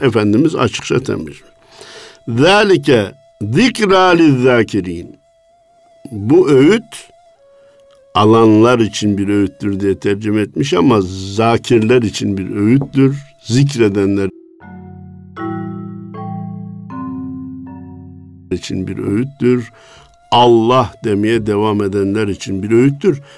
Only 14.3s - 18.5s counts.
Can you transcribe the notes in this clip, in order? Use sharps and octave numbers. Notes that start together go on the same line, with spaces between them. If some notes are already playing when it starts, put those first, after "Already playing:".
Already playing: E4 F#4
F#2 D3 F#3 A3
A2 E3 G3 E4 F#4
A2 E3 G3
F#2 D3 F#3 C4
F#2 D3 F#3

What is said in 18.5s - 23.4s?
için bir öğüttür. Allah demeye devam edenler için bir öğüttür.